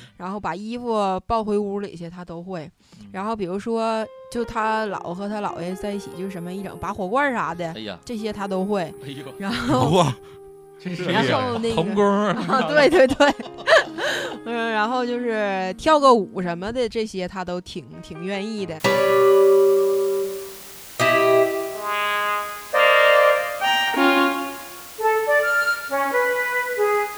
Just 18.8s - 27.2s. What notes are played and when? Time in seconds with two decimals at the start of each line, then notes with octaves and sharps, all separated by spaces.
18.84 G3 B4 C#5 D5
21.00 E4 G4 D#5
21.75 G#3
22.74 A#3 C5 D5 D#5
23.62 G5 A#5
23.97 C#4 F4
25.01 A4
25.27 D5
25.44 F6
25.89 C#4
26.12 B4
26.77 G#4